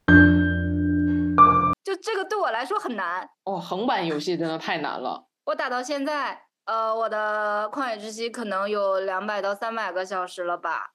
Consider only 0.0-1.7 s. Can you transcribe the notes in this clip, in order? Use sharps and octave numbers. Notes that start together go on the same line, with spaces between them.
F2 F3 D4 G6
D6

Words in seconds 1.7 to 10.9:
就这个对我来说很难哦，横版游戏真的太难了。我打到现在，呃，我的旷野之息可能有两百到三百个小时了吧。